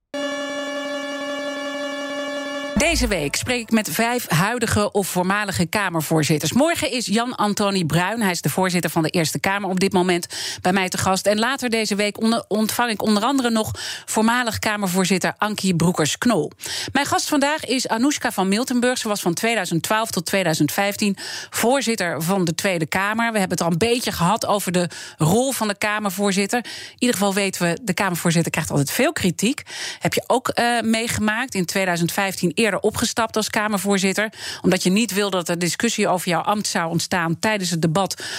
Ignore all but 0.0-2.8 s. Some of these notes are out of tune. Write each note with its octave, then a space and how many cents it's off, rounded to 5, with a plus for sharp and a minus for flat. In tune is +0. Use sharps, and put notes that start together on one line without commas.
C#4 +0 D5 -35